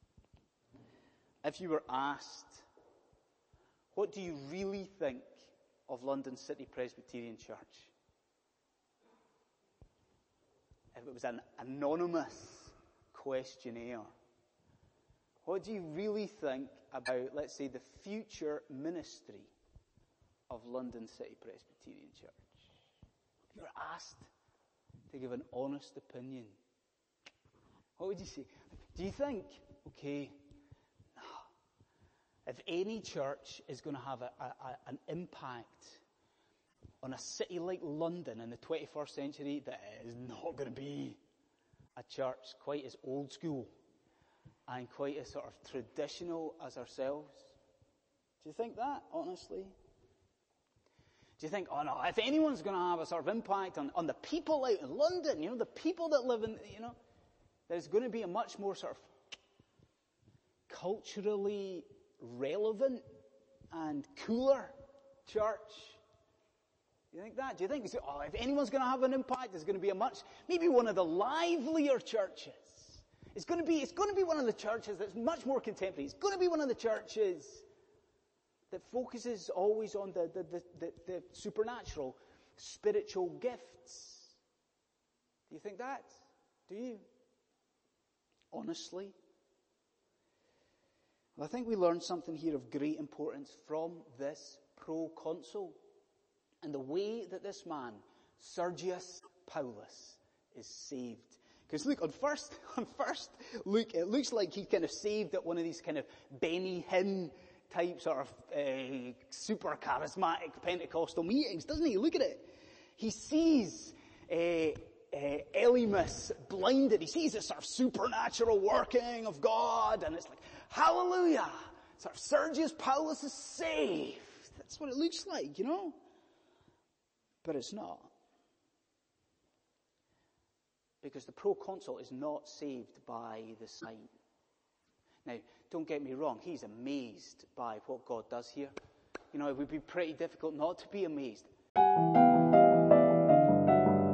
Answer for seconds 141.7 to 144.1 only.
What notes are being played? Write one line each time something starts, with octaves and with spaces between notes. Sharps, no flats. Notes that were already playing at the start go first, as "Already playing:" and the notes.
G3 F#5 G#5
E3
B3 F5 G5
E3
G3 D#5 F5
E3
B3 D5 E5
E3
D3 D#5 F5
G2
F#3 E5 F#5
G2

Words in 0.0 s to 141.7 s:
If you were asked, what do you really think of London City Presbyterian Church? If it was an anonymous questionnaire, what do you really think about, let's say, the future ministry of London City Presbyterian Church? If you were asked to give an honest opinion, what would you say? Do you think, okay, if any church is going to have a, a, an impact on a city like London in the 21st century, that is not going to be a church quite as old school and quite as sort of traditional as ourselves. Do you think that, honestly? Do you think, oh no, if anyone's going to have a sort of impact on, on the people out in London, you know, the people that live in, you know, there's going to be a much more sort of culturally relevant and cooler church. You think that? Do you think, oh, if anyone's going to have an impact, there's going to be a much, maybe one of the livelier churches. It's going to be, it's going to be one of the churches that's much more contemporary. It's going to be one of the churches that focuses always on the, the, the, the, the supernatural, spiritual gifts. Do you think that? Do you? Honestly? Well, I think we learned something here of great importance from this proconsul and the way that this man, Sergius Paulus, is saved. Because look, on first, on first look, it looks like he's kind of saved at one of these kind of Benny Hinn type sort of uh, super charismatic Pentecostal meetings, doesn't he? Look at it. He sees uh, uh, Elymas blinded. He sees this sort of supernatural working of God and it's like, hallelujah! Sort of Sergius Paulus is saved. That's what it looks like, you know? But it's not. Because the proconsul is not saved by the sign. Now, don't get me wrong, he's amazed by what God does here. You know, it would be pretty difficult not to be amazed.